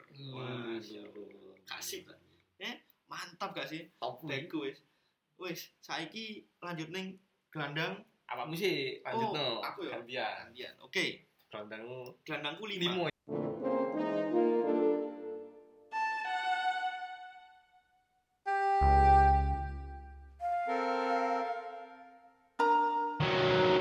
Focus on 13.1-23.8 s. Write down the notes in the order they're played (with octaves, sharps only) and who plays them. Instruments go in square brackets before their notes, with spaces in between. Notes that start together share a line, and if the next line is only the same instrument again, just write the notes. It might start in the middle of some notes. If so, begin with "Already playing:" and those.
[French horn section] F2 A#2 D3 E3 A3
A#3 C4 C#4 G#4 C5
E3 G#3 D#4
A#3 F4
G2 D4 A4
[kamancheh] A5
F#5
[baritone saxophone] G4
[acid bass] C#2
[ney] F5
[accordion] C4 A4 A#4
[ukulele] D4 A#4 A#5
[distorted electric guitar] D#3 F#3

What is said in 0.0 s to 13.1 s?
Masya Allah. Kasih, Pak. Mantap gak sih? top Thank wis. Wis, saiki lanjut ning gelandang apa sih Oh, lanjut no aku ya. gantian gantian. Oke, gelandang gelandangku limo lima.